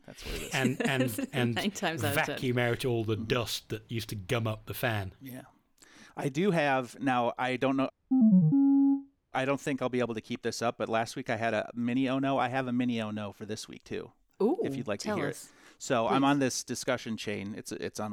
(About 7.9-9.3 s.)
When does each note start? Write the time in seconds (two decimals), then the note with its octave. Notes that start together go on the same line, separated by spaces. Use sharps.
8.11 C4
8.21 A3
8.31 F#3
8.42 D#3
8.52 C#4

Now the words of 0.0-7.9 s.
that's what it is. and and and Nine times out vacuum out all the dust that used to gum up the fan. yeah. I do have now. I don't know.